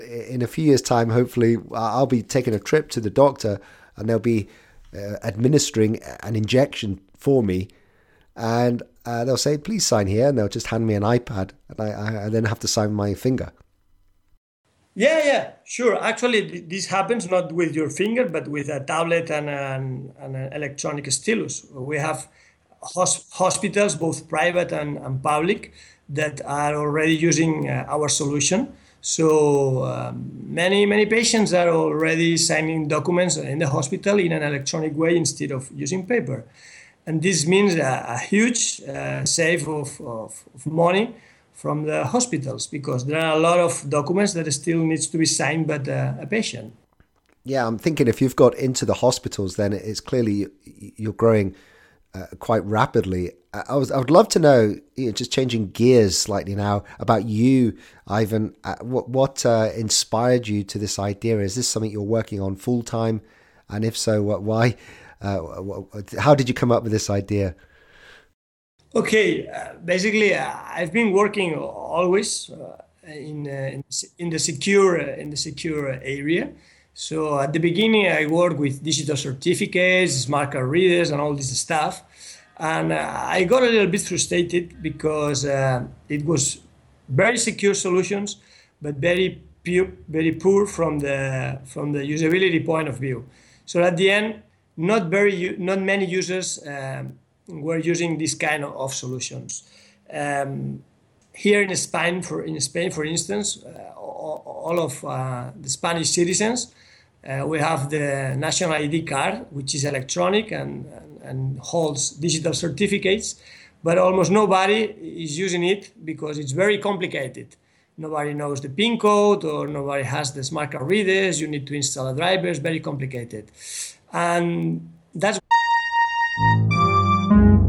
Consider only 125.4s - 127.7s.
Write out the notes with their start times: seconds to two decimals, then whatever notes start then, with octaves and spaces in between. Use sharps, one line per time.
125.51 A#5
126.38 A1
126.71 G2 F3 G3 D6
127.30 F#1 C2 G#3